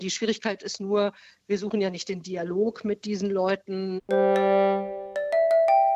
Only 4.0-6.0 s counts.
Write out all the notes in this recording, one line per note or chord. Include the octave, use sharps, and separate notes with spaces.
G3 C5
D5
D5
E5
E5
G5